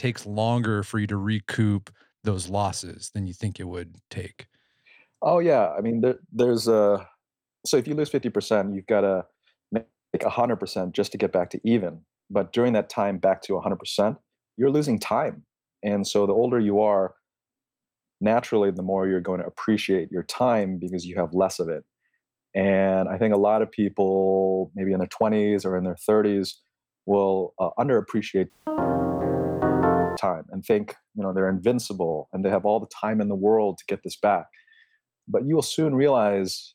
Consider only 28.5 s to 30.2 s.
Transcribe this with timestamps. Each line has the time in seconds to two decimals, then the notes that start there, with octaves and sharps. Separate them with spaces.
28.67 D#4
28.78 F2 C3 D#3 C#4 F4
29.19 F2 C3 D#3
29.62 F2 C3 D#3 D#4 F#4
29.83 F4 A4